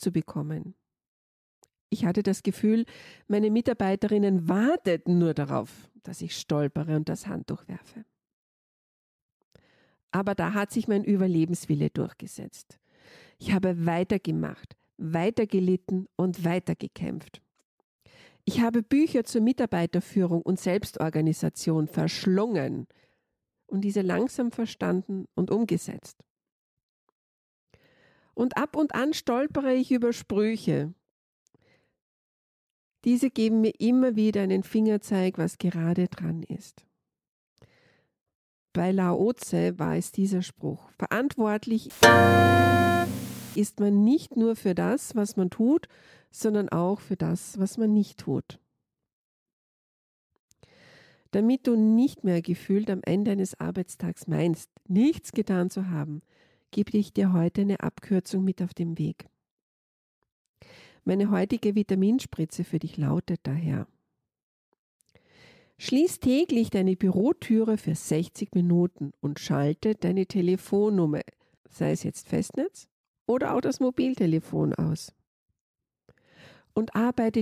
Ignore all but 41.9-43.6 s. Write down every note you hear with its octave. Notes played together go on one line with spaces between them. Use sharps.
G2 B2 A#3 C4 F4 D5 G5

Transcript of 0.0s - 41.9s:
zu bekommen. Ich hatte das Gefühl, meine Mitarbeiterinnen warteten nur darauf, dass ich stolpere und das Handtuch werfe. Aber da hat sich mein Überlebenswille durchgesetzt. Ich habe weitergemacht, weitergelitten und weitergekämpft. Ich habe Bücher zur Mitarbeiterführung und Selbstorganisation verschlungen und diese langsam verstanden und umgesetzt. Und ab und an stolpere ich über Sprüche. Diese geben mir immer wieder einen Fingerzeig, was gerade dran ist. Bei Lao Tse war es dieser Spruch. Verantwortlich